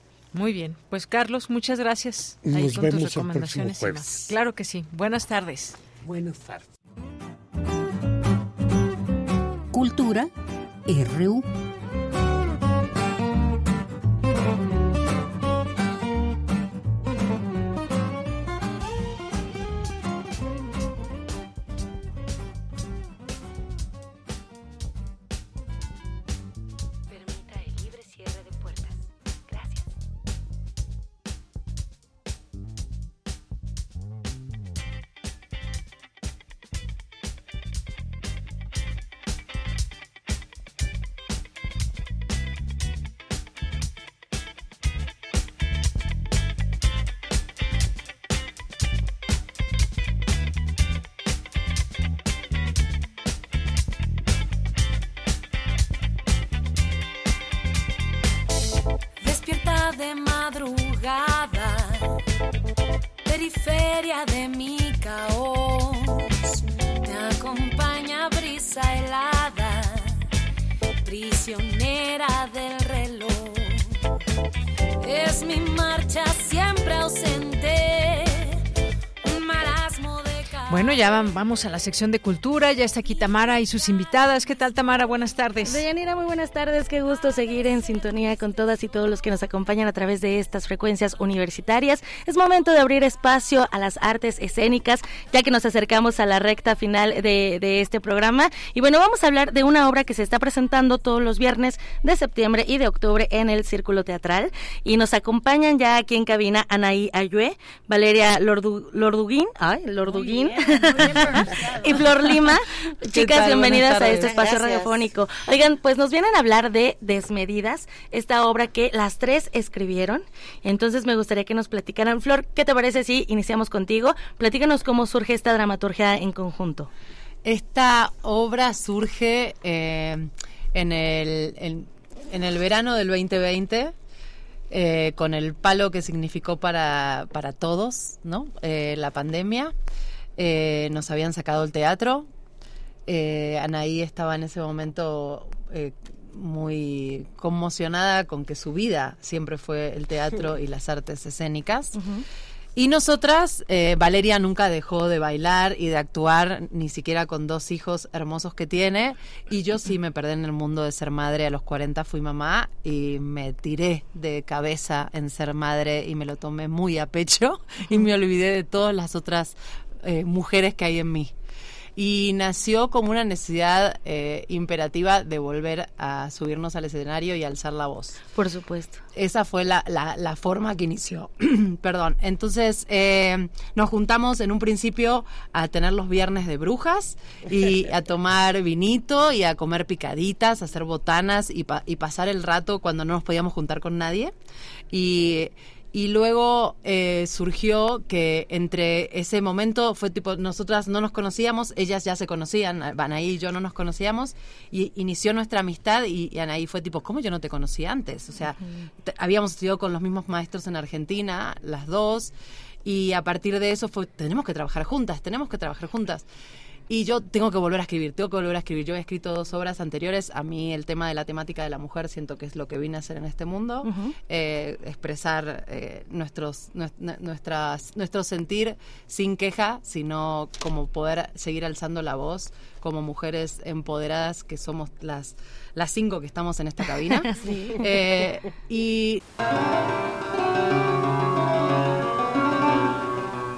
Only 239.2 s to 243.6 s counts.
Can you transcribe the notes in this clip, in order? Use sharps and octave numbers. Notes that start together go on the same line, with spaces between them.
A#2 A#3
C#4
G3
D4
A#2 E4
G3
A#2
G3
G4
A#2 F#4
G3
C#3 G4
F#3
C#3
F#3
C#3 E4
E4
F#3
D4
C#3 C#4
F#3
B2 A#3
G3 B3
B2 C#4
D4
G3 C#4
D4
B2 C#4
G3
B2
G3
B2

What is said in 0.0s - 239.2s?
Muy bien, pues Carlos, muchas gracias. Nos vemos tus recomendaciones el próximo Claro que sí. Buenas tardes. Buenas tardes. Cultura RU. Vamos a la sección de cultura. Ya está aquí Tamara y sus invitadas. ¿Qué tal, Tamara? Buenas tardes. Deyanira, muy buenas tardes. Qué gusto seguir en sintonía con todas y todos los que nos acompañan a través de estas frecuencias universitarias. Es momento de abrir espacio a las artes escénicas, ya que nos acercamos a la recta final de, de este programa. Y bueno, vamos a hablar de una obra que se está presentando todos los viernes de septiembre y de octubre en el Círculo Teatral. Y nos acompañan ya aquí en cabina Anaí Ayue, Valeria Lorduguín, ay, Lorduguín. y Flor Lima. Chicas, bienvenidas a este espacio radiofónico. Oigan, pues nos vienen a hablar de Desmedidas, esta obra que las tres escribieron. Entonces me gustaría que nos platicaran. Flor, ¿qué te parece si iniciamos contigo? Platícanos cómo surge esta dramaturgia en conjunto. Esta obra surge eh, en, el, en, el verano del 2020. Eh, con el palo que significó para, para todos, ¿no? Eh, la pandemia. Eh, nos habían sacado el teatro. Eh, Anaí estaba en ese momento eh, muy conmocionada con que su vida siempre fue el teatro y las artes escénicas. Y nosotras, Valeria nunca dejó de bailar y de actuar, ni siquiera con dos hijos hermosos que tiene. Y yo sí me perdí en el mundo de ser madre. A los 40 fui mamá y me tiré de cabeza en ser madre y me lo tomé muy a pecho y me olvidé de todas las otras eh, mujeres que hay en mí. y nació como una necesidad eh, imperativa de volver a subirnos al escenario y alzar la voz. Por supuesto. Esa fue la, la, la forma que inició. Perdón. Entonces eh, nos juntamos en un principio a tener los viernes de brujas y a tomar vinito y a comer picaditas, a hacer botanas y, pa- y pasar el rato cuando no nos podíamos juntar con nadie. Y y luego eh, surgió que entre ese momento fue tipo, nosotras no nos conocíamos, ellas ya se conocían, Anaí y yo no nos conocíamos, y inició nuestra amistad y, y Anaí fue tipo, ¿cómo yo no te conocí antes? O sea, habíamos estudiado con los mismos maestros en Argentina, las dos, y a partir de eso fue, tenemos que trabajar juntas, tenemos que trabajar juntas. Y yo tengo que volver a escribir, tengo que volver a escribir. Yo he escrito dos obras anteriores. A mí el tema de la temática de la mujer siento que es lo que vine a hacer en este mundo. Eh, expresar eh, nuestros, nues- nu- nuestras, nuestro sentir sin queja, sino como poder seguir alzando la voz como mujeres empoderadas que somos las, las cinco que estamos en esta cabina. Sí. Eh, y